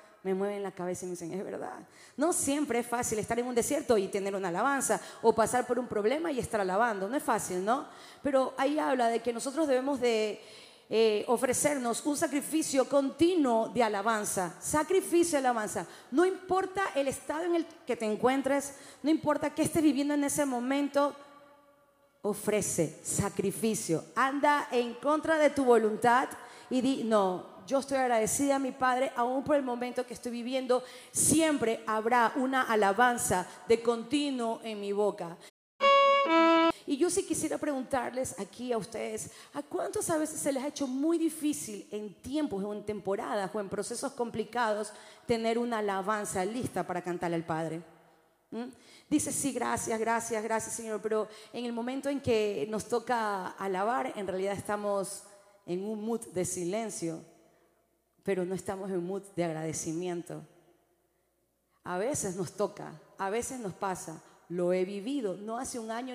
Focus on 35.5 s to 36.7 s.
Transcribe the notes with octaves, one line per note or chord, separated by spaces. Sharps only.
C#5
E4